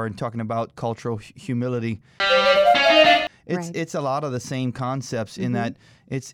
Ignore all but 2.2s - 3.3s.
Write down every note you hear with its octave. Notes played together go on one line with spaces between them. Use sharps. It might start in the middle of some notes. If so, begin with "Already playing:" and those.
Already playing: G3
C5
C#5
D5
F5
C#4
E5
D#4
D#5
D4 F5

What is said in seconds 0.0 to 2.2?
and talking about cultural hu- humility.